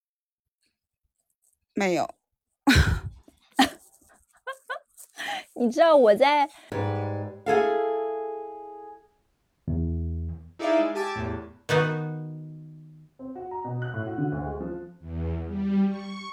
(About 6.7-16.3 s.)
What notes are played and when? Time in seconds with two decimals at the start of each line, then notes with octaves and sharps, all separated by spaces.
6.72 G#2 G3 B4
7.46 E4 G#4 A4 F5
9.68 E2
10.59 D#4 E4 G#4 D5 E5 F5
10.79 G#3
10.95 G4 G#5 A5 D6 E6
11.16 E2 A2
11.69 D#3 B3 D#4 F#4
13.19 C4
13.36 F#4
13.51 A#5
13.65 B2
13.82 F#6
13.94 A2
14.06 F#4
14.18 D3
14.32 D2
14.46 G#3
14.60 F3
15.00 E2
15.46 G3
15.87 C#6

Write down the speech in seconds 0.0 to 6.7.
没有。你知道我在